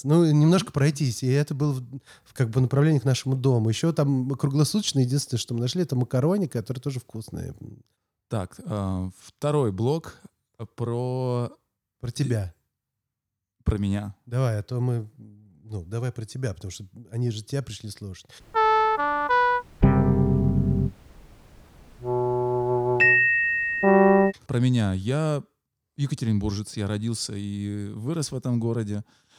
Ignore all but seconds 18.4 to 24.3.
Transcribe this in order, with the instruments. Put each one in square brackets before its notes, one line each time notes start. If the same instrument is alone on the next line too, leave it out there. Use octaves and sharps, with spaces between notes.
[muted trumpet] A4
D4
B4
[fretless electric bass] F#1 C3 G3
[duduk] B2
[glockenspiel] A#6 E7
[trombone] G3 [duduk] F#4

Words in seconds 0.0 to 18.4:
Ну, немножко пройтись, и это было в, как бы направление к нашему дому. Еще там круглосуточно, единственное, что мы нашли, это макарони, которые тоже вкусные. Так, второй блок про про тебя. Про меня. Давай, а то мы... Ну, давай про тебя, потому что они же тебя пришли слушать.